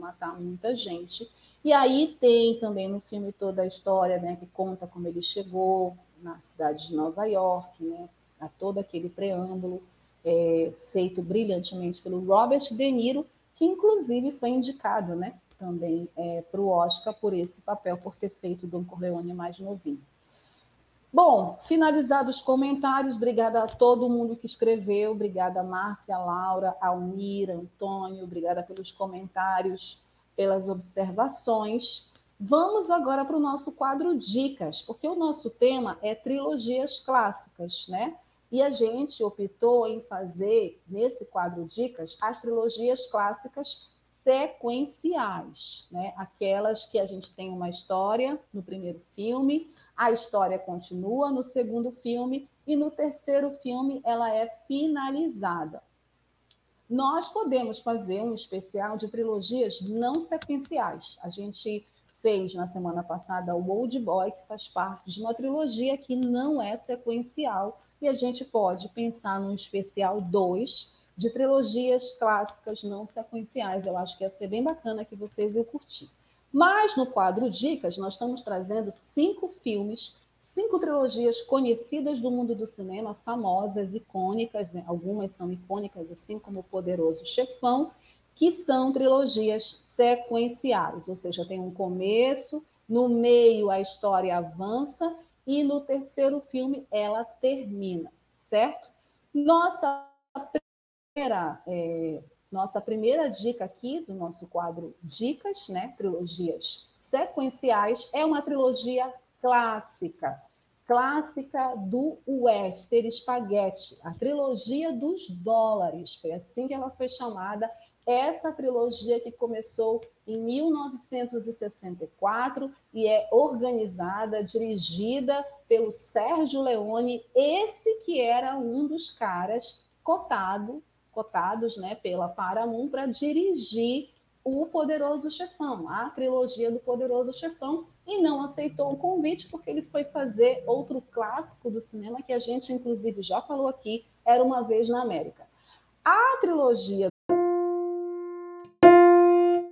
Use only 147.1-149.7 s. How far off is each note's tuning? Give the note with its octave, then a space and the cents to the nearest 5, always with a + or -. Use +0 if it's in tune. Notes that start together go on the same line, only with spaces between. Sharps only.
F4 +5
F4 +0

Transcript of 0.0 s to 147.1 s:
matar muita gente. E aí tem também no filme toda a história, né, que conta como ele chegou na cidade de Nova York, né, a todo aquele preâmbulo é, feito brilhantemente pelo Robert De Niro, que inclusive foi indicado, né, também é, para o Oscar por esse papel, por ter feito Don Corleone mais novinho. Bom, finalizados os comentários, obrigada a todo mundo que escreveu, obrigada Márcia, Laura, Almira, Antônio, obrigada pelos comentários, pelas observações. Vamos agora para o nosso quadro Dicas, porque o nosso tema é trilogias clássicas, né? E a gente optou em fazer, nesse quadro Dicas, as trilogias clássicas sequenciais, né? Aquelas que a gente tem uma história no primeiro filme, a história continua no segundo filme e no terceiro filme ela é finalizada. Nós podemos fazer um especial de trilogias não sequenciais. A gente fez na semana passada o Old Boy, que faz parte de uma trilogia que não é sequencial, e a gente pode pensar num especial 2 de trilogias clássicas não sequenciais. Eu acho que ia ser bem bacana que vocês iam curtir. Mas no quadro Dicas, nós estamos trazendo cinco filmes, cinco trilogias conhecidas do mundo do cinema, famosas, icônicas, né? algumas são icônicas, assim como O Poderoso Chefão, que são trilogias sequenciais, ou seja, tem um começo, no meio a história avança e no terceiro filme ela termina, certo? Nossa primeira, é, nossa primeira dica aqui do nosso quadro Dicas, né? Trilogias sequenciais, é uma trilogia clássica, clássica do Western Spaghetti, a trilogia dos dólares, foi assim que ela foi chamada essa trilogia que começou em 1964 e é organizada, dirigida pelo Sérgio Leone, esse que era um dos caras cotado, cotados né, pela Paramount para dirigir o Poderoso Chefão, a trilogia do Poderoso Chefão, e não aceitou o convite porque ele foi fazer outro clássico do cinema que a gente, inclusive, já falou aqui, Era Uma Vez na América. A trilogia